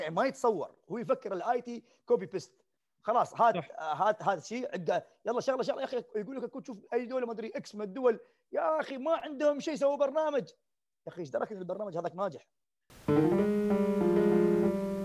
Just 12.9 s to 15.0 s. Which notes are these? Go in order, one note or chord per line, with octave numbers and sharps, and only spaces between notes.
D3
D#3
F3
G3
G#3
G3
F3
G#3
F3
G3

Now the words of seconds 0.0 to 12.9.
يعني ما يتصور هو يفكر ال IT copy paste خلاص هات صح. هات هذا الشيء عقه يلا شغلة شغلة يا أخي يقول لك تشوف أي دولة ما أدري X من الدول يا أخي ما عندهم شيء سووا برنامج يا أخي إيش دراك إن البرنامج هذاك ناجح